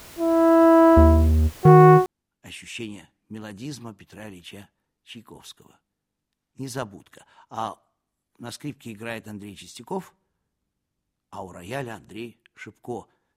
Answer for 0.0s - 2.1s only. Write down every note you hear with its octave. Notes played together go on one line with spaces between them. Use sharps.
E4
D#2
D#3 F#4